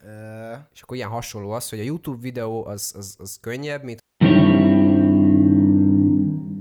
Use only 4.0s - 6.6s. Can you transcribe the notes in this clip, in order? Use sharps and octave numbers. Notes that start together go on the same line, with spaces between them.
G2 D#3 G3 C4 E4 C#5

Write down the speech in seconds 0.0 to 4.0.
Ö, És akkor ilyen hasonló az, hogy a YouTube videó az, az, az könnyebb, mint